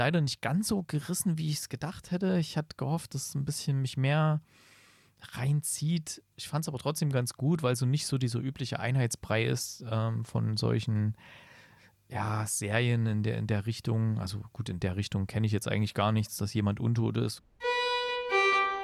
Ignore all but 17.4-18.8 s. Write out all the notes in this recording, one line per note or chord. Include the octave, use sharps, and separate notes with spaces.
B4
G4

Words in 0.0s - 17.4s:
leider nicht ganz so gerissen, wie ich es gedacht hätte. Ich hatte gehofft, dass es ein bisschen mich mehr reinzieht. Ich fand es aber trotzdem ganz gut, weil so nicht so dieser übliche Einheitsbrei ist ähm, von solchen ja, Serien in der, in der Richtung. Also gut, in der Richtung kenne ich jetzt eigentlich gar nichts, dass jemand untot ist